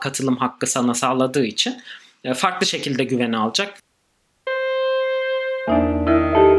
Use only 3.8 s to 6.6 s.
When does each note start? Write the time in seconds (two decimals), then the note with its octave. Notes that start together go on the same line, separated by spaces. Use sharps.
4.47 C5
5.68 E2 A#3 D4 D#4 E5
6.07 D#3 E4 A#4
6.35 D#4 G4 A4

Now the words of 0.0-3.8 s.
katılım hakkı sana sağladığı için e, farklı şekilde güvene alacak